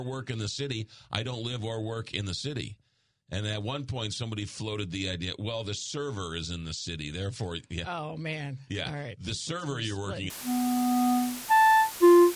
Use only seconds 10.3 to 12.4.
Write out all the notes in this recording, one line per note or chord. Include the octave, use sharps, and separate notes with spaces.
B3
A5
F4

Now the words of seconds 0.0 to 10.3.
work in the city, I don't live or work in the city." And at one point, somebody floated the idea, well, the server is in the city. Therefore, yeah. Oh, man. Yeah. All right. The server you're working